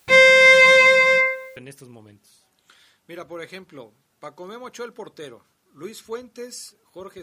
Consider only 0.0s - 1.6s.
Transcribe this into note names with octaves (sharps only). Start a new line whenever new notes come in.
C5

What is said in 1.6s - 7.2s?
en estos momentos. Mira, por ejemplo, Paco Memo el portero, Luis Fuentes, Jorge